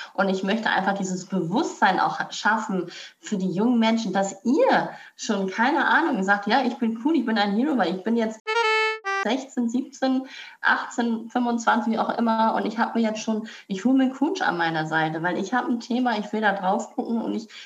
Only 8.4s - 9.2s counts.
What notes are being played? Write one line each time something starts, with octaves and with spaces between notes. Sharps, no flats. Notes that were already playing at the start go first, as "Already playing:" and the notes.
A4
A#4
A4
G4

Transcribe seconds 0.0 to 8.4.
Und ich möchte einfach dieses Bewusstsein auch schaffen für die jungen Menschen, dass ihr schon, keine Ahnung, sagt, ja, ich bin cool, ich bin ein Hero, weil ich bin jetzt